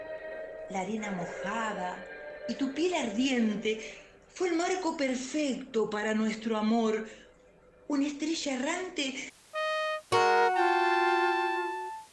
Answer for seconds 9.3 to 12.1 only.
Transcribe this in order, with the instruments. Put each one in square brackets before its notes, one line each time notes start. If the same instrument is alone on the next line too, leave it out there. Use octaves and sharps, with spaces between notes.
[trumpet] D#5
[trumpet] G#3 [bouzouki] F#4 [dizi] A#4
[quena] F4 [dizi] G5 [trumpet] A5